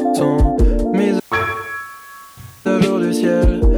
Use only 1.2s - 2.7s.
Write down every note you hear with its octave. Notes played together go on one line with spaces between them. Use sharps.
C#6 E6 G#6 D7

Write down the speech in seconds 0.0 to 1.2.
Son mise